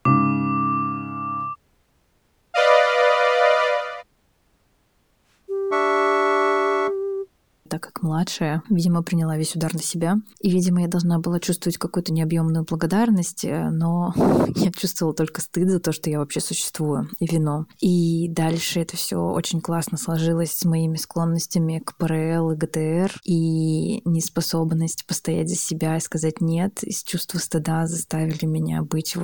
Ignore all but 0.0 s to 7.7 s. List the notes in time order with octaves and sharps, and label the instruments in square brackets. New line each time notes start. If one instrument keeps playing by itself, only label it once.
[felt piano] G#2 C#3 [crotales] D6
[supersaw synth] B4 D5 D#5 F5
[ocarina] G4
[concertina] D4 E5 C#6